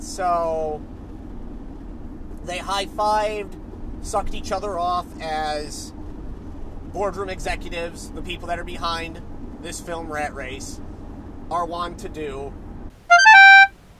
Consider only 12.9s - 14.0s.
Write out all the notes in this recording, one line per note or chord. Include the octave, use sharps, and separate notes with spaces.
F5
G6
A5
G5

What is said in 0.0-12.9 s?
So they high fived, sucked each other off as boardroom executives, the people that are behind this film Rat Race, are wont to do,